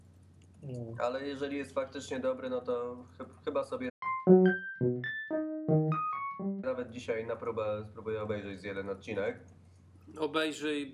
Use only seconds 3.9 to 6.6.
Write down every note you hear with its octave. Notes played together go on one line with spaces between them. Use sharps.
C6
F#3
G6
B2
A6
D#4
D#3
D#6
C#6
G3